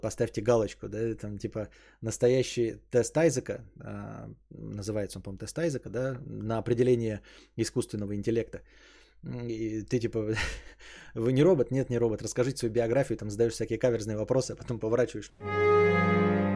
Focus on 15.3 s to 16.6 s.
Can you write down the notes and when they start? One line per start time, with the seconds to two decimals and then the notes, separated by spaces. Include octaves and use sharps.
15.46 G2 F3 G#4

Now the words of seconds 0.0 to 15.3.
поставьте галочку, да, там, типа, настоящий тест Айзека, э, называется он, по-моему, тест Айзека, да, на определение искусственного интеллекта. И ты типа, вы не робот? Нет, не робот. Расскажите свою биографию, там задаешь всякие каверзные вопросы, а потом поворачиваешь